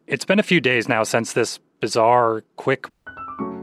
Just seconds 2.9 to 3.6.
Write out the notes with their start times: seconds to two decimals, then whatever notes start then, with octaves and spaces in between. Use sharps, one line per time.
3.07 F#6
3.17 E6
3.28 D6
3.39 C#3 F#3 A3 C#4 C#6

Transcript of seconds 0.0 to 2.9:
it's been a few days now since this bizarre, quick